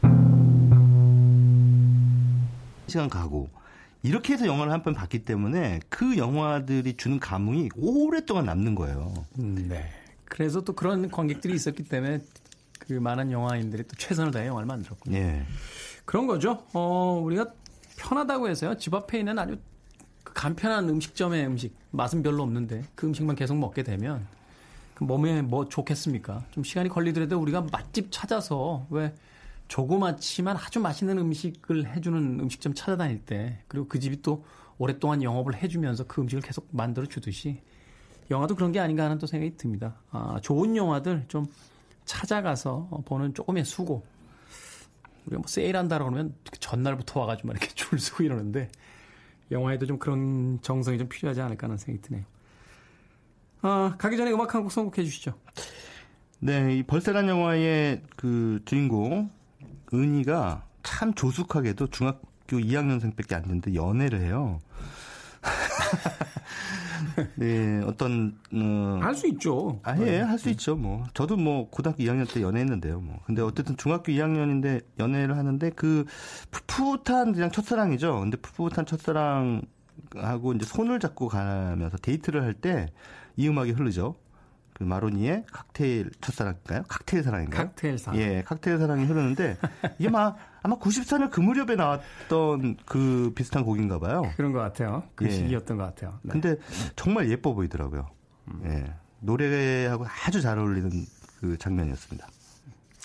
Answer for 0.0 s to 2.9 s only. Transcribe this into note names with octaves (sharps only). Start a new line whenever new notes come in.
B2 E3 A#3 C4
B2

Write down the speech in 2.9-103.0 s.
시간 가고, 이렇게 해서 영화를 한편 봤기 때문에 그 영화들이 주는 감흥이 오랫동안 남는 거예요. 음, 네. 그래서 또 그런 관객들이 있었기 때문에 그 많은 영화인들이 또 최선을 다해 영화를 만들었군요. 예. 그런 거죠. 어, 우리가 편하다고 해서요. 집 앞에 있는 아주 그 간편한 음식점의 음식, 맛은 별로 없는데 그 음식만 계속 먹게 되면 그 몸에 뭐 좋겠습니까? 좀 시간이 걸리더라도 우리가 맛집 찾아서 왜 조그맣지만 아주 맛있는 음식을 해주는 음식점 찾아다닐 때 그리고 그 집이 또 오랫동안 영업을 해주면서 그 음식을 계속 만들어 주듯이 영화도 그런 게 아닌가 하는 또 생각이 듭니다. 아, 좋은 영화들 좀 찾아가서 보는 조금의 수고 우리가 뭐 세일한다 그러면 전날부터 와가지고 막 이렇게 줄 서고 이러는데 영화에도 좀 그런 정성이 좀 필요하지 않을까 하는 생각이 드네요. 아, 가기 전에 음악 한곡 선곡해 주시죠. 네, 이 벌새란 영화의 그 주인공, 은희가 참 조숙하게도 중학교 2학년생밖에 안 됐는데 연애를 해요. 네, 어떤, 어, 할수 있죠. 아, 예, 할수 있죠, 뭐. 저도 뭐, 고등학교 2학년 때 연애했는데요, 뭐. 근데 어쨌든 중학교 2학년인데 연애를 하는데 그 풋풋한 그냥 첫사랑이죠. 근데 풋풋한 첫사랑 하고 이제 손을 잡고 가면서 데이트를 할때이 음악이 흐르죠. 그 마로니의 칵테일 첫사랑인가요? 칵테일 사랑인가요? 칵테일 사랑. 예, 칵테일 사랑이 흐르는데 이게 막 아마 94년 그 무렵에 나왔던 그 비슷한 곡인가 봐요. 그런 것 같아요. 그 예. 시기였던 것 같아요. 네. 근데 정말 예뻐 보이더라고요. 예. 노래하고 아주 잘 어울리는 그 장면이었습니다.